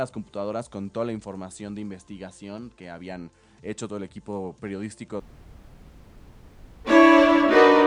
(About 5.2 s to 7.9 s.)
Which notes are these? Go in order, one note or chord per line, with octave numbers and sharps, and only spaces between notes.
D4 E4 C#5
D4 D#4 F#4 A#4 B4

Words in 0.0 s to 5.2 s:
las computadoras con toda la información de investigación que habían hecho todo el equipo periodístico